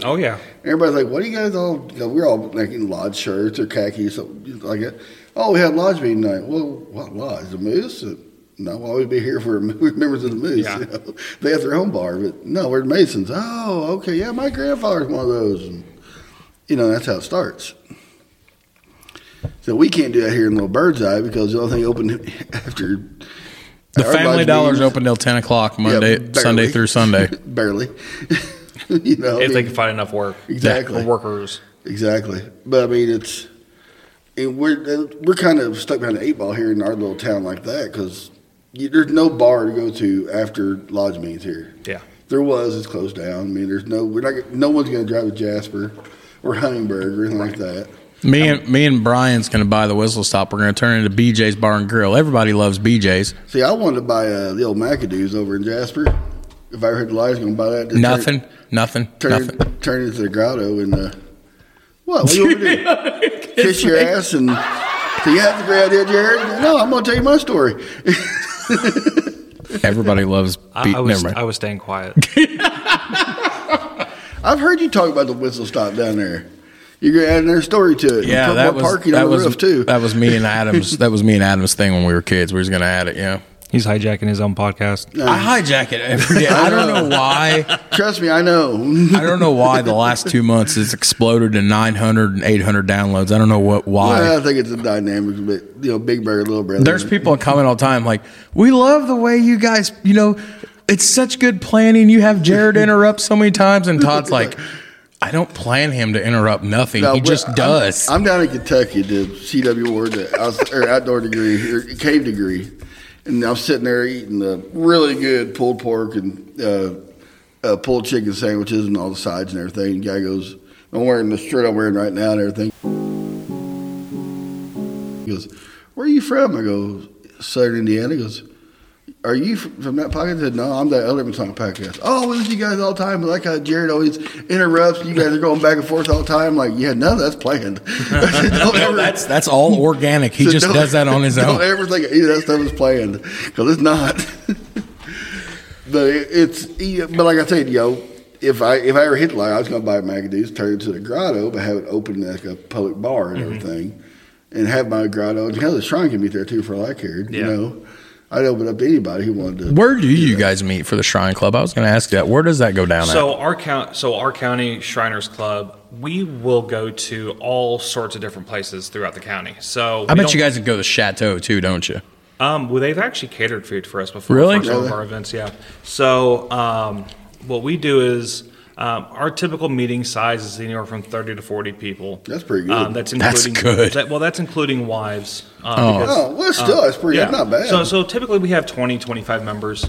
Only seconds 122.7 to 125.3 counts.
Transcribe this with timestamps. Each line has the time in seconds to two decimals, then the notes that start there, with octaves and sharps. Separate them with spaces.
122.83 D#3 G#3 C4 D#4 F#4
123.48 C#3 F#3 C#4
124.11 C#3 F#3 C#4
124.75 C#3 G#3 C#4 F#4